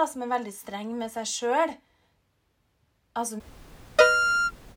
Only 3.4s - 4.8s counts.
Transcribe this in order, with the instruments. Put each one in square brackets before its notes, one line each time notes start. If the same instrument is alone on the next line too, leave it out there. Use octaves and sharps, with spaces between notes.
[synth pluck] B4 D#5 [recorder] F6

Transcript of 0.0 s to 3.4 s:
da, som er veldig streng med seg sjøl. Altså